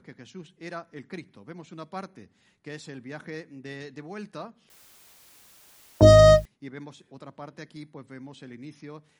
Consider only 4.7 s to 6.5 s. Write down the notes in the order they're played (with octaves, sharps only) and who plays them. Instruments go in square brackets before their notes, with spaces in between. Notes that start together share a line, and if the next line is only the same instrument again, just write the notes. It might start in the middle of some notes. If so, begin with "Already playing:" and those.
[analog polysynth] G#1 [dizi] D#5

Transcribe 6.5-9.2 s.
y vemos otra parte aquí, pues vemos el inicio